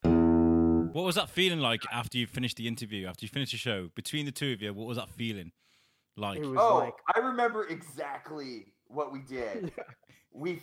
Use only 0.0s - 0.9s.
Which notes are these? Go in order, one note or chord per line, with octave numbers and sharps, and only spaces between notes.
E2